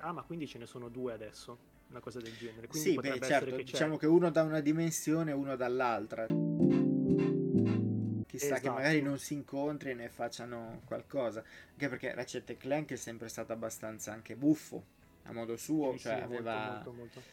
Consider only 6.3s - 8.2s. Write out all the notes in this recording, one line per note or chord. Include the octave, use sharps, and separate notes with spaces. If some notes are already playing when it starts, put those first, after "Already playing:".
Already playing: E3 A3 D4 F4
D3 G3 C4 F4
D3 F3 C4 G4
A2 G3 B3 E4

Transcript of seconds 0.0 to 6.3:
ah ma quindi ce ne sono due adesso una cosa del genere. Quindi sì beh certo che diciamo che uno da una dimensione e uno dall'altra.